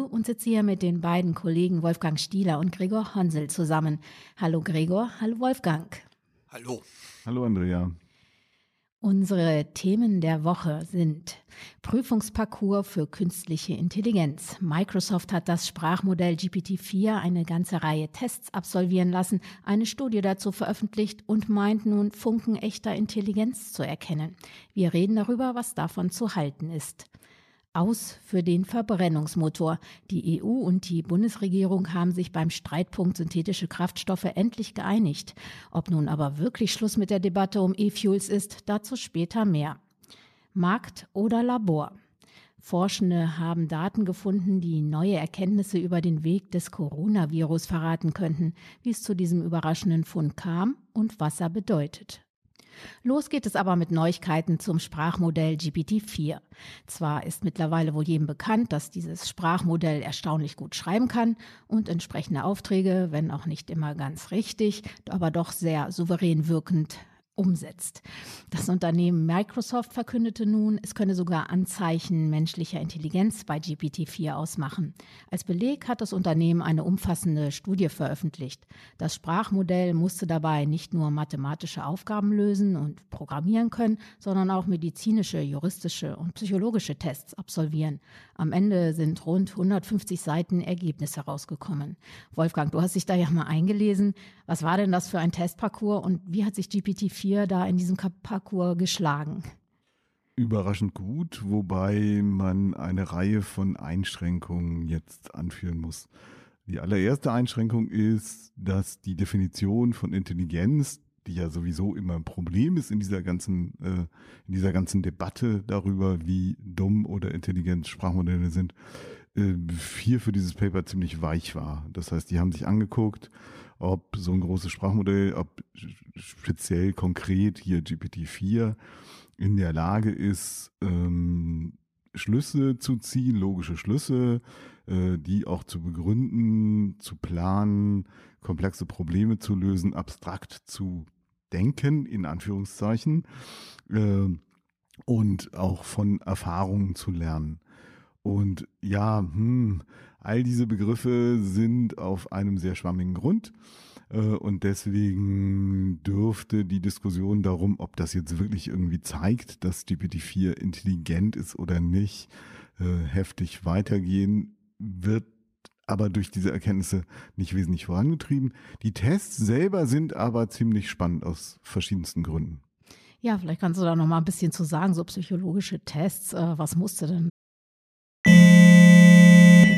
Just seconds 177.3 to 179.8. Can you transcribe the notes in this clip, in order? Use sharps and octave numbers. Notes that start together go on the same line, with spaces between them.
F3 G#3 B6